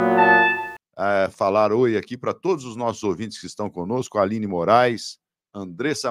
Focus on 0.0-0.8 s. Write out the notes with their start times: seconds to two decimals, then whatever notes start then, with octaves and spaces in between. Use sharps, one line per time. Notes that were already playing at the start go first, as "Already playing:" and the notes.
Already playing: A#2 F#3 B3
0.18 A5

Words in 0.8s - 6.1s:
é, falar oi aqui para todos os nossos ouvintes que estão conosco: Aline Moraes, Andressa